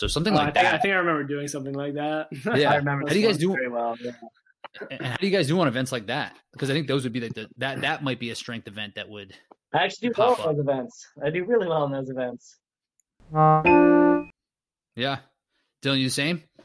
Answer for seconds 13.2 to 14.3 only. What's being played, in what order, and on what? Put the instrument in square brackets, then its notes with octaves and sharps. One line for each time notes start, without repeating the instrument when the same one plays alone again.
[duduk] D#3
[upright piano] F3 A5 D#7 [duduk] D4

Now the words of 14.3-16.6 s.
yeah. Dylan, you the same?